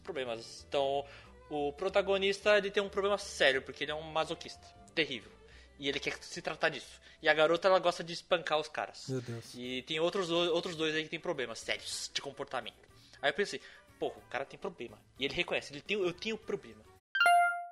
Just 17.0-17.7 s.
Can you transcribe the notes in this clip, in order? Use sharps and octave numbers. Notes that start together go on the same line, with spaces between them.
G6
F6
F5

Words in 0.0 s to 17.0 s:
Problemas. Então, o protagonista ele tem um problema sério, porque ele é um masoquista. Terrível. E ele quer se tratar disso. E a garota ela gosta de espancar os caras. Meu Deus. E tem outros, outros dois aí que tem problemas sérios de comportamento. Aí eu pensei, porra, o cara tem problema. E ele reconhece, ele tem, eu tenho problema.